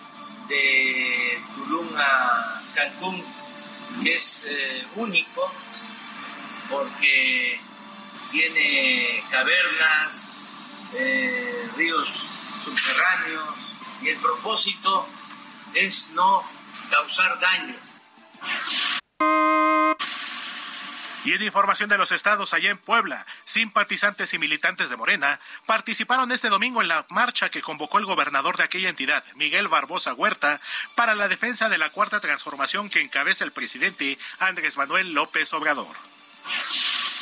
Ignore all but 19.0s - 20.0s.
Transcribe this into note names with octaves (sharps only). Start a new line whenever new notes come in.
D#4 C6